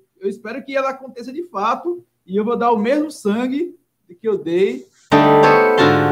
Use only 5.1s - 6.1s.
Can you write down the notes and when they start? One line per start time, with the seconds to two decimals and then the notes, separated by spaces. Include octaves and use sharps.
5.11 D3 G3 A3 D4 D#4
5.43 B3 A4 C5 C#5
5.78 G#2 D3 F4 F#4 A5 C6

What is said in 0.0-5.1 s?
eu espero que ela aconteça de fato e eu vou dar o mesmo sangue de que eu dei